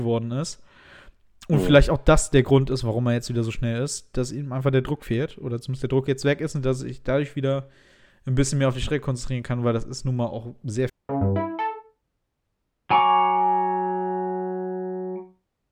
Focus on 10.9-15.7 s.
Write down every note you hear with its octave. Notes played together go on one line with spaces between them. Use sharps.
C#3
G2
E4
A4
F#3 G#5 A#5 C#6 D6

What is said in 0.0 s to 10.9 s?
geworden ist. Und vielleicht auch das der Grund ist, warum er jetzt wieder so schnell ist, dass ihm einfach der Druck fehlt oder zumindest der Druck jetzt weg ist und dass ich dadurch wieder ein bisschen mehr auf die Strecke konzentrieren kann, weil das ist nun mal auch sehr